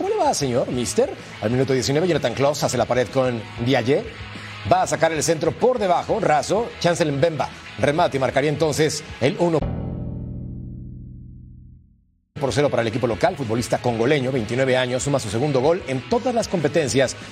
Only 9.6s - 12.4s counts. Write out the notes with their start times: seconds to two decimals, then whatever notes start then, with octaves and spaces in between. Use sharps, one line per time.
9.61 E1 A1 E2 F#3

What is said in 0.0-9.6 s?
¿Cómo le va, señor, mister? Al minuto 19, Jonathan Klaus hace la pared con Diaye. Va a sacar el centro por debajo, raso, Chancel Mbemba. Remate y marcaría entonces el 1